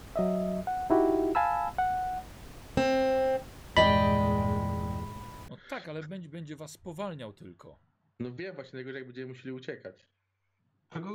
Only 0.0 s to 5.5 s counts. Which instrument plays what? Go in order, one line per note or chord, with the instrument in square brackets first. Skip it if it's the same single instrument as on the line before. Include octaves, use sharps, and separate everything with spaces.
[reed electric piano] F#3 D#5 E5
F#5
D#4 E4 F#4 G4
F5 G#5 A5 B5 E6
F#5
[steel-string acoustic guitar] C4
[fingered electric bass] E2 [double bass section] G2 A#2 G#3 [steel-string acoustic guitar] D5 D#5 G5 [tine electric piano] B5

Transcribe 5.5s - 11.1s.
No tak, ale będzie, będzie was spowalniał tylko. No wiem właśnie, najgorzej jak będziemy musieli uciekać. Tego